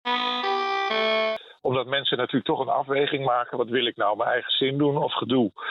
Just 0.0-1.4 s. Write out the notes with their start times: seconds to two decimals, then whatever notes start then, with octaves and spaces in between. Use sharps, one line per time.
0.06 B3
0.43 G4
0.90 A3